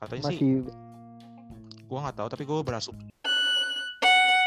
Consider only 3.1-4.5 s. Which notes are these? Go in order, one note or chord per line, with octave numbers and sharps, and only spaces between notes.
F#6
F#5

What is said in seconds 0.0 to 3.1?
Katanya sih masih gue nggak tahu tapi gue berasum.